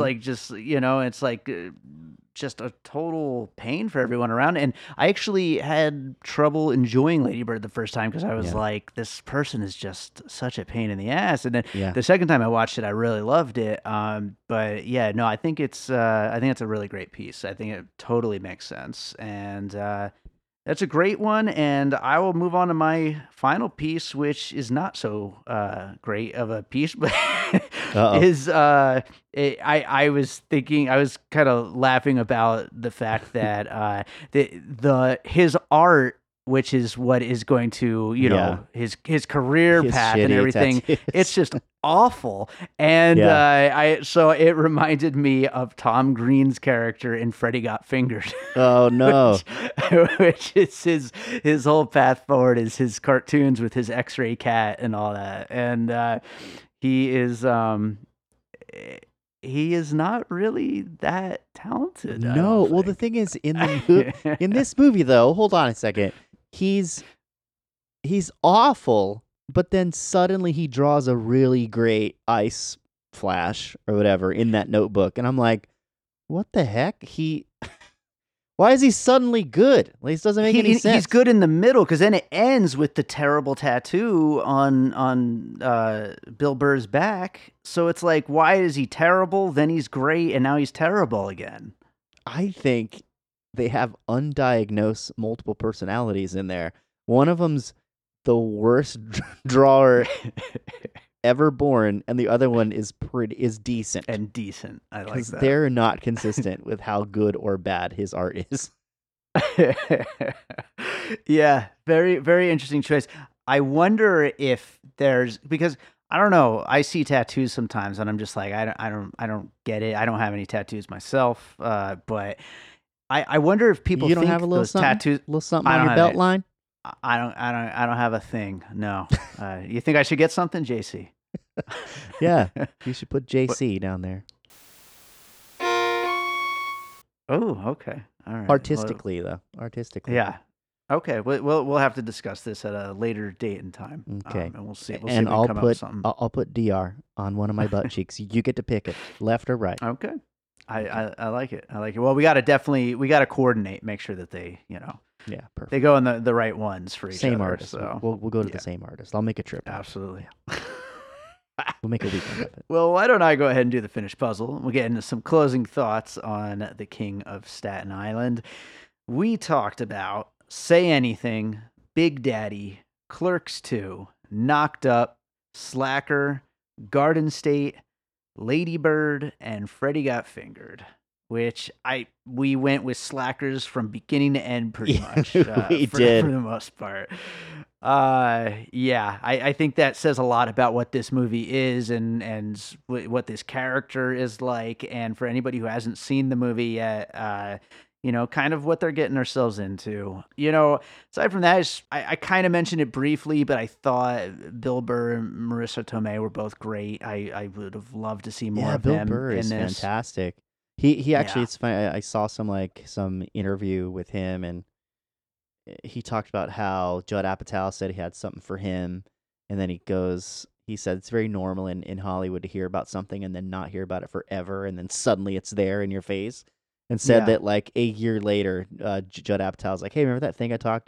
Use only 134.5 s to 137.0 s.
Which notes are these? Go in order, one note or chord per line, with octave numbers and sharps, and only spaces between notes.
F4 A#4
C#6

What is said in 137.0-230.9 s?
oh, okay. All right. Well, Artistically, though, artistically. Yeah. Okay. We'll, we'll we'll have to discuss this at a later date and time. Okay. Um, and we'll see. We'll and we I'll put something. I'll, I'll put Dr on one of my butt cheeks. You get to pick it, left or right. Okay. I, I, I like it. I like it. Well, we got to definitely we got to coordinate, make sure that they you know Yeah, perfect. they go in the, the right ones for each Same other. artist. So We'll we'll go to yeah. the same artist. I'll make a trip. absolutely. We'll make a weekend of it. Well, why don't I go ahead and do the finished puzzle? We'll get into some closing thoughts on the King of Staten Island. We talked about Say Anything, Big Daddy, Clerks 2, Knocked Up, Slacker, Garden State, Lady Bird, and Freddy Got Fingered. Which I we went with slackers from beginning to end pretty Yeah, much. uh, we for, did. for the most part. Uh, yeah, I, I think that says a lot about what this movie is and and wh- what this character is like. And for anybody who hasn't seen the movie yet, uh, you know, kind of what they're getting themselves into. You know, aside from that, I, just- I, I kind of mentioned it briefly, but I thought Bill Burr and Marisa Tomei were both great. I, I would have loved to see more yeah, of Bill them Burr in is this. fantastic. He he actually Yeah. it's funny. I, I saw some like some interview with him, and he talked about how Judd Apatow said he had something for him, and then he goes he said it's very normal in, in Hollywood to hear about something and then not hear about it forever, and then suddenly it's there in your face. And said Yeah. that like a year later, uh, Judd Apatow's like, "Hey, remember that thing I talked